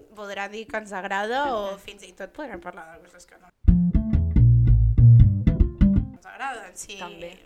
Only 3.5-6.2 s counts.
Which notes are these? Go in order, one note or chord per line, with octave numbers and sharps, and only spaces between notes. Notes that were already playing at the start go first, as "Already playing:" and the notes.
F3
A3
E2
A#1
A1
A#2
G2
E3
F4
G3
C4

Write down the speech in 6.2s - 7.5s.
ens agraden. Sí, També,